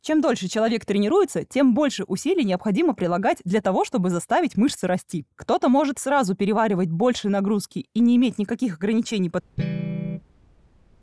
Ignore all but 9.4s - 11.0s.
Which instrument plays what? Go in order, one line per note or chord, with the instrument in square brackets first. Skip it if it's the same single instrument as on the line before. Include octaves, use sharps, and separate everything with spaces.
[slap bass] C#3 E3 G3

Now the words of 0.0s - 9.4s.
Чем дольше человек тренируется, тем больше усилий необходимо прилагать для того, чтобы заставить мышцы расти. Кто-то может сразу переваривать больше нагрузки и не иметь никаких ограничений по